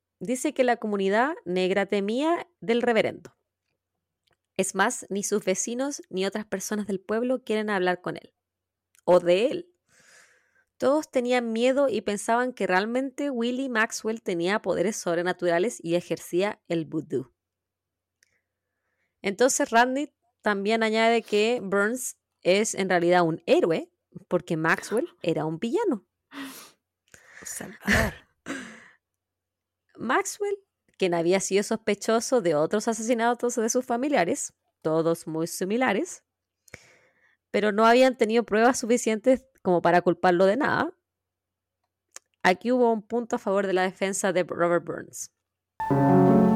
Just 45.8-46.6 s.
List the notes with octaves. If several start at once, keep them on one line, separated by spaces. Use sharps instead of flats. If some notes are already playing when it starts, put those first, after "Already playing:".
Already playing: A5
C#3
F#3
A3